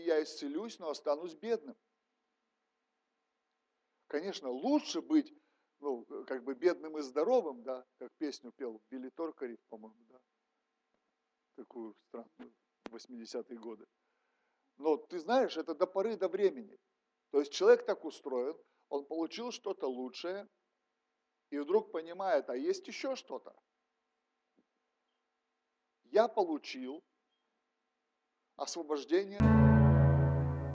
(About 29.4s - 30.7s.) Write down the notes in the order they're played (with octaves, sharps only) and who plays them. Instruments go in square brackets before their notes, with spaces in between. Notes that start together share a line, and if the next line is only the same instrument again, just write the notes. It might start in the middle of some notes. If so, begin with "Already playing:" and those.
Already playing: [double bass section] E2 C#3 A3